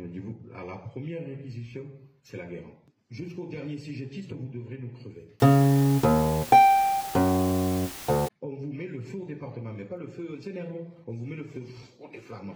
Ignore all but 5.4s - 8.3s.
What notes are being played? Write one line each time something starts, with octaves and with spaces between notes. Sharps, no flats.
C#3
D#2
G5
F#2
D2